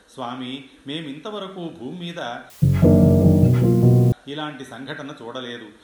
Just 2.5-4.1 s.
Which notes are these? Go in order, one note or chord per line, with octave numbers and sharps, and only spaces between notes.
F#1
F#2 D#3 A#3 D4
F#1
F#2 D#3 A#3 D4
B2
F#3 A#3 F4
B2